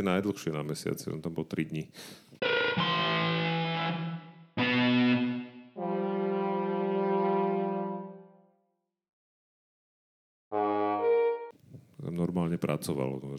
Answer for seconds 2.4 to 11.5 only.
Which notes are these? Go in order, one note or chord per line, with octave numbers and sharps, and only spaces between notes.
A#4 B4
E3 C6
B2 B3
F3 G3
G#2
A#4